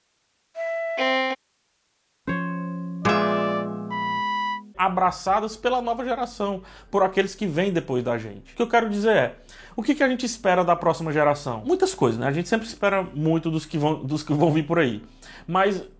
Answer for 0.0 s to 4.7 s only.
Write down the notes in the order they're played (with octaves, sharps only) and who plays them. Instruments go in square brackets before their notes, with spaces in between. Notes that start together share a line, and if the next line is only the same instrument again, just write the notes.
[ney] E5
[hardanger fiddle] C4
[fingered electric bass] F3 C#4 [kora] C5 C#5
[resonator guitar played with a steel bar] A#2 E5 [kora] G#3 B3 F4 [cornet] D5
[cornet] B5